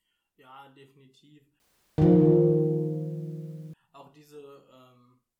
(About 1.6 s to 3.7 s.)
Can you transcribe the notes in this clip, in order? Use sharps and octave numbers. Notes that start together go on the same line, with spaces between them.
D#3 F3